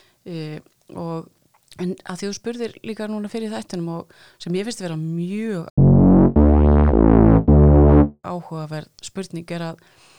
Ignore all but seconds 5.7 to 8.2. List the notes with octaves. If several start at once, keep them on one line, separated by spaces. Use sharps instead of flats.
F#1
D2
A1
D2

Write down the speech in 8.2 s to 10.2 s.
áhugaverð spurning er að